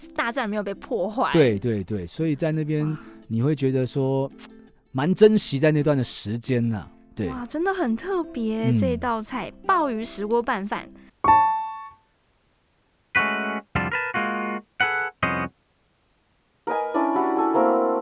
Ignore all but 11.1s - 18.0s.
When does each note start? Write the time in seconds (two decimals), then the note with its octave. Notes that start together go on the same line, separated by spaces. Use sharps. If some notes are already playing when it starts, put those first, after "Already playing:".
11.24 A5 C#6
13.16 G#3 A3 C#4 F#4 B4
13.76 C2 F2 D3 G3 F4 A5
13.92 A#4 B4 A5
14.14 G#3 A#3 F4 F#4
14.81 G#4 A4 B4 F#5
15.23 C2 F2 B3 C#4 C5 D#5
16.67 A#4 B4 D#5 G#5
16.94 C#4 D4 E4 D5
17.15 G3 E4 F#4
17.36 A4 G#5
17.54 A3 A#3 C4 A#4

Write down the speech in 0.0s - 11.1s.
大自然没有被破坏。，对对对，所以在那边你会觉得说，蛮珍惜在那段的时间呐、对，哇，真的很特别、嗯这一道菜鲍鱼石锅拌饭，